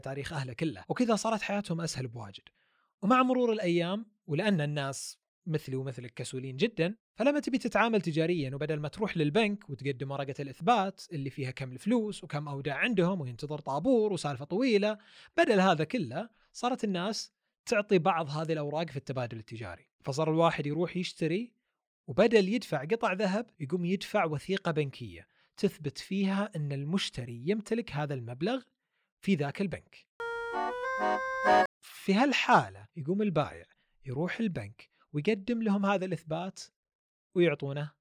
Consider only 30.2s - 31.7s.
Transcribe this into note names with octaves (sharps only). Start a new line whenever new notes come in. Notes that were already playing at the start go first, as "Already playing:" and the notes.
Already playing: A#4
A#3 D4 F#4
B4
C5
G#3 B3 D#4 F#4
G#3 B3 D#4 F#4 C#5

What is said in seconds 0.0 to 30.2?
تاريخ أهله كله. وكذا صارت حياتهم أسهل بواجد. ومع مرور الأيام ولأن الناس مثلي ومثلك كسولين جدا فلما تبي تتعامل تجاريا وبدل ما تروح للبنك وتقدم ورقة الإثبات اللي فيها كم الفلوس وكم أودع عندهم وينتظر طابور وسالفة طويلة بدل هذا كله صارت الناس تعطي بعض هذه الأوراق في التبادل التجاري. فصار الواحد يروح يشتري وبدل يدفع قطع ذهب يقوم يدفع وثيقة بنكية. تثبت فيها أن المشتري يمتلك هذا المبلغ في ذاك البنك.